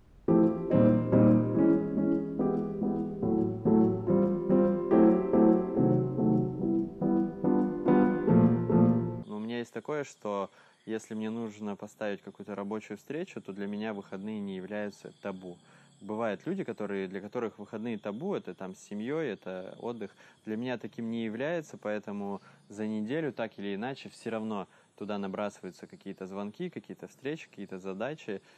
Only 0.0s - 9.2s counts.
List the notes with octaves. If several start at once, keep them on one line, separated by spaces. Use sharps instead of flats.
F3 A3 C4 E4 G4
A#2 G3 C4 D#4
A#2 G3 C4 D#4
E3 G#3 C#4
E3 G#3 C#4
E3 G#3 B3 E4 G4
E3 G#3 B3 E4 G4
A2 F#3 A3
A2 F#3 A3
G3 C4 F4
G3 C4 F4
F#3 A3 C4 E4 G4
F#3 A3 C4 E4 G4
C3 D#3 F#3 A3 C4
C3 D#3 F#3 A3 C4
G3 B3 E4
G3 B3 E4
G3 B3 D4 F4
G3 B3 D4 F4
A#2 F3 A3
A#2 F3 A3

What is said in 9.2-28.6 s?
Но у меня есть такое, что если мне нужно поставить какую-то рабочую встречу, то для меня выходные не являются табу. Бывают люди, которые, для которых выходные табу, это там с семьей, это отдых. Для меня таким не является, поэтому за неделю так или иначе все равно туда набрасываются какие-то звонки, какие-то встречи, какие-то задачи,